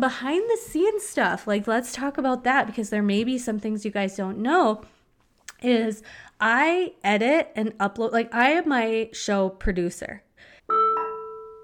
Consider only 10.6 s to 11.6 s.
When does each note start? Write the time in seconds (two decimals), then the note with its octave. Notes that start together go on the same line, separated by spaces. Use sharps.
10.69 A4 E6
10.92 A4
10.97 B5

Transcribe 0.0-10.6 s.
behind the scenes stuff, like let's talk about that because there may be some things you guys don't know. Is I edit and upload, like, I am my show producer.